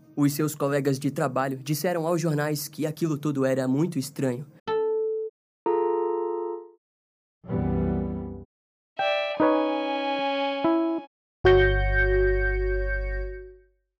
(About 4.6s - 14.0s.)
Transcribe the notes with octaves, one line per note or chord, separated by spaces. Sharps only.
A4
F4 G#4 A4 A#5
C2 F#2 E3 G3 B3
D5 E5 G5
C#4 D#4 B4 C#5 G#5
E4
G1 F#4 C#5 G6 A#6 C#7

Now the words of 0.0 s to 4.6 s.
Os seus colegas de trabalho disseram aos jornais que aquilo tudo era muito estranho.